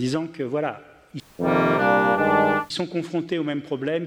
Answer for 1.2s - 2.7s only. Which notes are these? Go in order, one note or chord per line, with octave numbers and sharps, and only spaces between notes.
F2 C3 D#3 G3 A#3
C2 A#2 G3 A#3 D4
G2 D#3 G#3 D4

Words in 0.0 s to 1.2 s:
disant que voilà, ils